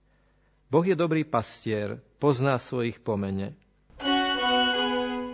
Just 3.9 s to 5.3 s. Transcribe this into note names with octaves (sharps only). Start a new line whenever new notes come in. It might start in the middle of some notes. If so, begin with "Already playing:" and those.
C#4 F#4 F#6
B3 F#4
B3 G#4